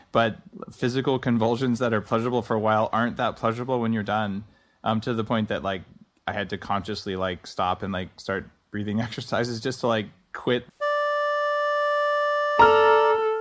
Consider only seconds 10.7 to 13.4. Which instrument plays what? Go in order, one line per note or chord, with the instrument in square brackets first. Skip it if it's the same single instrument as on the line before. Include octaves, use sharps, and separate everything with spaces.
[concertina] D5
[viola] A4 [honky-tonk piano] A#5 F6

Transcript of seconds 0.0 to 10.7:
But physical convulsions that are pleasurable for a while aren't that pleasurable when you're done um, to the point that like I had to consciously like stop and like start breathing exercises just to like quit